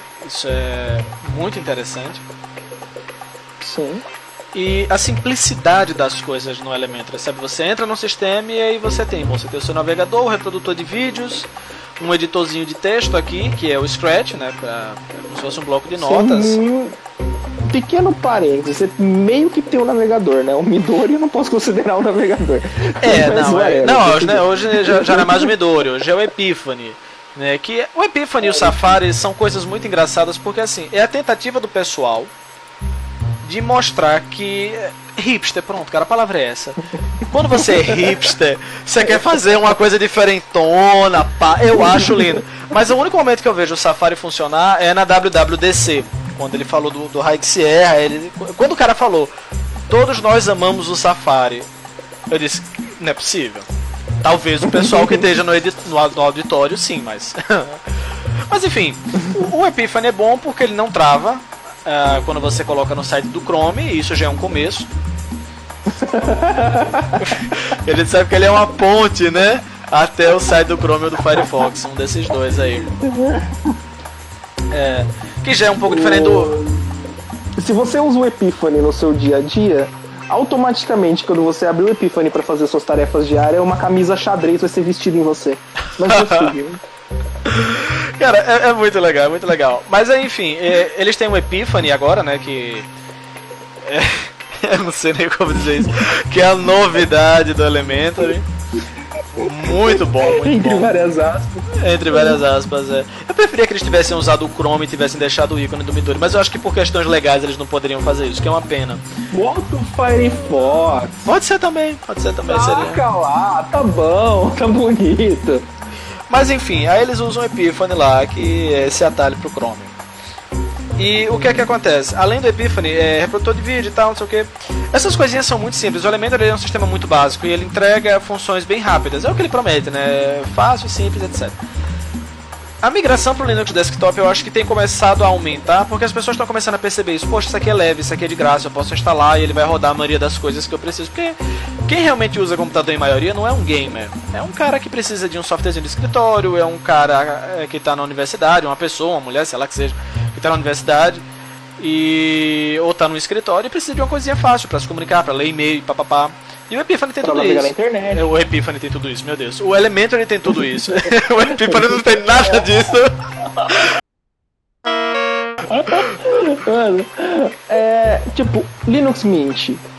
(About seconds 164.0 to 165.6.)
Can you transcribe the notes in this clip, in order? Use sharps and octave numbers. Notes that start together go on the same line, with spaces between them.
A#3 E4
C#5